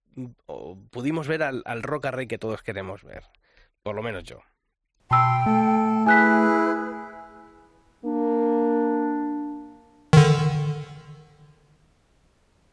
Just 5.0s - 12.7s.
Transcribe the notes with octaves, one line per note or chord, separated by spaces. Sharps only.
B2 G5 A5 B5 C6 E6
A3 A4
E4 G#4 B4 G#5 F#6 B6
A#3 D4
D3 D#3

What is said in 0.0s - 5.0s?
o pudimos ver al, al Roca Rey que todos queremos ver, por lo menos yo.